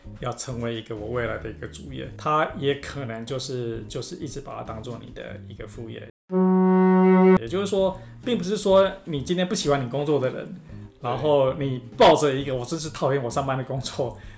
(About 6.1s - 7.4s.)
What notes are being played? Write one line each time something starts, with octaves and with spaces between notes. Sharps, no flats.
F#3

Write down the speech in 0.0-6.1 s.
要成为一个我未来的一个主业，它也可能就是就是一直把它当做你的一个副业。